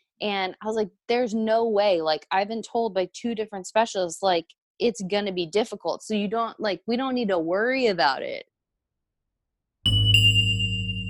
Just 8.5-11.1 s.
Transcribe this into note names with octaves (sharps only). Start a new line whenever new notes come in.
G#1 F#2 F#7
F7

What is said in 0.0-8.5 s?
And I was like, there's no way. Like, I've been told by two different specialists, like, it's going to be difficult. So you don't, like, we don't need to worry about it.